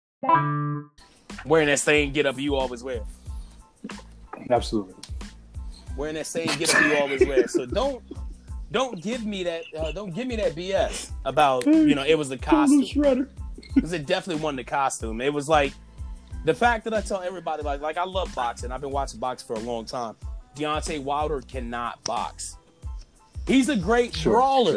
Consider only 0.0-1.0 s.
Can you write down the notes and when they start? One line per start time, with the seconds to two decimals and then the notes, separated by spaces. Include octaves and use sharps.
0.23 C4
0.29 E4
0.35 D3